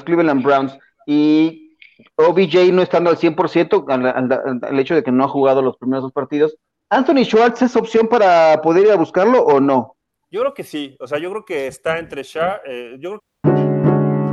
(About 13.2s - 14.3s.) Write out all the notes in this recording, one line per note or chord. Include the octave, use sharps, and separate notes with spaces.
D3 G#3 C#4 F#4
D3 G#3 C#4 F#4